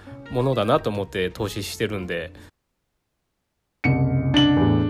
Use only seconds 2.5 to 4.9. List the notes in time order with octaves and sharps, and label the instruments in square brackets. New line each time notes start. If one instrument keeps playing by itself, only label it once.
[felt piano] F#1 C2 C#7
[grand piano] D4 F#7
[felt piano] E2 A2